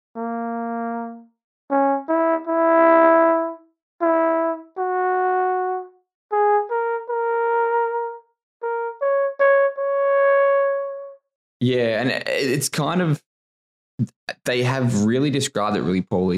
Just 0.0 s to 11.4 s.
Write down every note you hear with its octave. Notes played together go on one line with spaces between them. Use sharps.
A#3
C#4
E4
E4
E4
F#4
G#4
A#4
A#4
A#4
C#5
C#5
C#5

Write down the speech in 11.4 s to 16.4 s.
yeah, and it- it's kind of they have really described it really poorly.